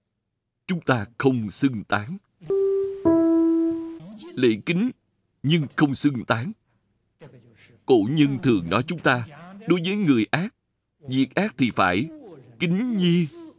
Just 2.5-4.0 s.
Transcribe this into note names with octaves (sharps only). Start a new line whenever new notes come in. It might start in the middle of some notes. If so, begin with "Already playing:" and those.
Already playing: G4
E4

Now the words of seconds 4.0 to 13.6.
Lễ kính, nhưng không xưng tán. Cổ nhân thường nói chúng ta, đối với người ác, việc ác thì phải kính nhi,